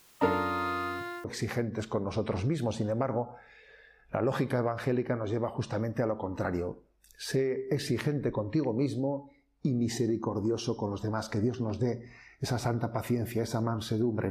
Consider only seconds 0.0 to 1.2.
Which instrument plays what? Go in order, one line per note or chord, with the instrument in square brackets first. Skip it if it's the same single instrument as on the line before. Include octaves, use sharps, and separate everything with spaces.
[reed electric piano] F#2 C#4 A#5 [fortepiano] D4 A4 A#4 [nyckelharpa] F4 [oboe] D#6